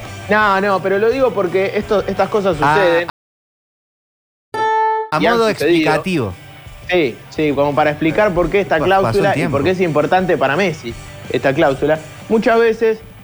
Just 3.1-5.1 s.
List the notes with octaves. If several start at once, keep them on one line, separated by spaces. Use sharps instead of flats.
A4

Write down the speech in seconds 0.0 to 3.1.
No, no, pero lo digo porque esto, estas cosas ah, suceden.